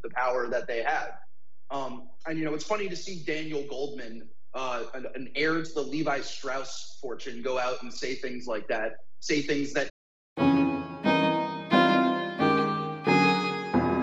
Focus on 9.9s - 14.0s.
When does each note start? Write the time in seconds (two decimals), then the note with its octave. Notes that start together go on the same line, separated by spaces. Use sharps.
10.37 F2 C#3 E3 C#4
11.04 G2 E3 G3 A#3 C#4 D#4
11.71 E3 G3 C4 D#4 F4
12.39 D#3 G#3 C#4 G4
13.05 D3 F#3 A#3 C#4 G#4
13.73 E2 B2 G3 C4 F4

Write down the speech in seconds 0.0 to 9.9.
the power that they have. Um, and you know, it's funny to see Daniel Goldman, uh, an, an heir to the Levi Strauss fortune, go out and say things like that say things that